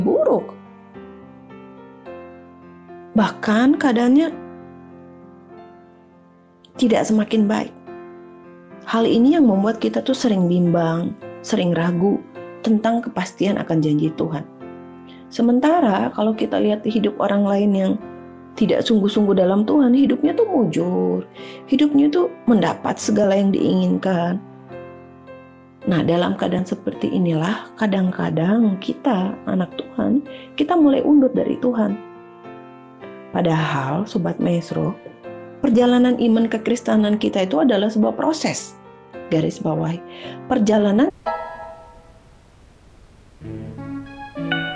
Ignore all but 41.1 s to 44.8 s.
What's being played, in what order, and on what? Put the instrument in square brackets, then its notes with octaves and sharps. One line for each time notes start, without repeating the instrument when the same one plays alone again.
[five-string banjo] B4 E5 G#5 A#5
[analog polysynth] D#2 A2
C#4
G#5
E3 C#4 D5
[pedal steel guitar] F#5